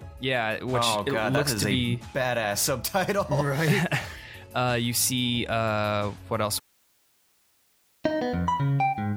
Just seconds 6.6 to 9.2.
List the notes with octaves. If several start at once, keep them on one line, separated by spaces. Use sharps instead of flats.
D#4
B3
F2
B5
C#3
G5
G#2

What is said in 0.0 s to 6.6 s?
Yeah, which oh god, that looks is to a be badass subtitle. Right? Uh, you see, uh, what else?